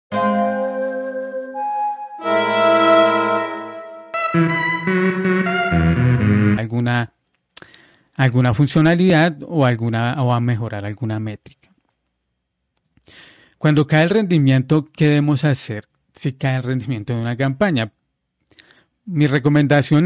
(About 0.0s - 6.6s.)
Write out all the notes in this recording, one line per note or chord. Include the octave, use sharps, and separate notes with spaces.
G#3 C4 C5 F5
G#5
A2 G#3 E4 A#4 E5
E5
E3
B5
F#3
F#3
F5
E2
B2
G#2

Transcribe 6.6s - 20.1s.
alguna, alguna funcionalidad o, alguna, o a mejorar alguna métrica. Cuando cae el rendimiento, ¿qué debemos hacer si cae el rendimiento de una campaña? Mi recomendación